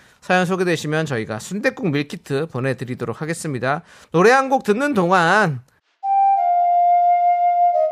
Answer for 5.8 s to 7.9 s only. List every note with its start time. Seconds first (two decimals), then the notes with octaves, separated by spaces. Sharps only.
6.03 G5
6.37 F5
7.73 D#5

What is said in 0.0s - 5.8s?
사연 소개되시면 저희가 순댓국 밀키트 보내드리도록 하겠습니다. 노래 한 곡 듣는 동안